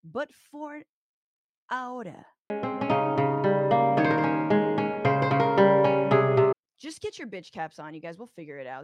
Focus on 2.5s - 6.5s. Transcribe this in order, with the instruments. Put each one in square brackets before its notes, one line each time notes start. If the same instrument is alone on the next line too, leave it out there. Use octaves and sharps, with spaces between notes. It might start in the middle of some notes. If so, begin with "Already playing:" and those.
Already playing: [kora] G#3 C#4
C4
C#4
C#3 D#4
C#3
G3
A#3
D#3 C#5
C5
A#4
C5
C#4
G#3
C#4
C#3 C5
C5
C#3
A#4
G3
C#4
C3 G#4
C3